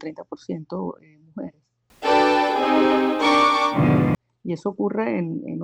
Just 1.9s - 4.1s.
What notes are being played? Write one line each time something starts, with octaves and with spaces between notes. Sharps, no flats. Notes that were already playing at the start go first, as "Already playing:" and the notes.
D4 F#4 A4 B4 D5 G5
C4 D#4 G4 G#4
D4 A#4 G5 C#6 D6
E2 G#2 B2 D3 D#3 F3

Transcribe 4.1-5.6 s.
Y eso ocurre en, en